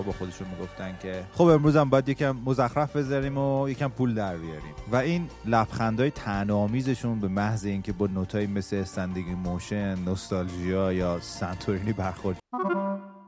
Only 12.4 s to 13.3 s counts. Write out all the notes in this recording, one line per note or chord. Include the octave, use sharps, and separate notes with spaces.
B3
F#4
G3
F4
G3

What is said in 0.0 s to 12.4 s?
با خودشون می‌گفتن که خب امروز هم باید یکم مزخرف بذاریم و یکم پول در بیاریم. و این لبخندهای آمیزشون به محض اینکه با نوتایی مثل Standing in Motion Nostalgia یا سنتورینی برخورد